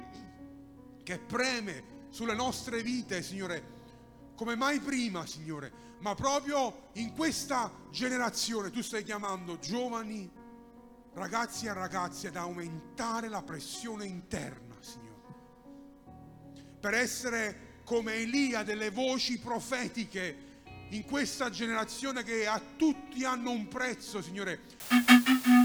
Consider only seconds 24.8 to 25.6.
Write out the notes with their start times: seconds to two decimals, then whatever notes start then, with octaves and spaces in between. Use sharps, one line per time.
24.91 B3
25.08 B3
25.26 C4
25.45 B3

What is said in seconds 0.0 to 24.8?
che preme sulle nostre vite, Signore, come mai prima, Signore. Ma proprio in questa generazione tu stai chiamando giovani, ragazzi e ragazze ad aumentare la pressione interna. Per essere come Elia delle voci profetiche in questa generazione che a tutti hanno un prezzo, Signore.